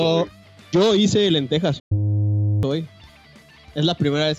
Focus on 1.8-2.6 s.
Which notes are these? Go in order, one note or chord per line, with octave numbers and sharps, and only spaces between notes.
G#2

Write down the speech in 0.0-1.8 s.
Yo, güey. yo hice lentejas